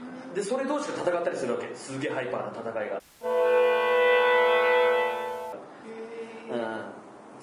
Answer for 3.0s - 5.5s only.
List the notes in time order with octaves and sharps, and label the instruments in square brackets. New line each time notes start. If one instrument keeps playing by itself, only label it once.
[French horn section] A#2 A3 B4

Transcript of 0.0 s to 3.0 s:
でそれ同士が戦ったりするわけ。すげえハイパーな戦いが。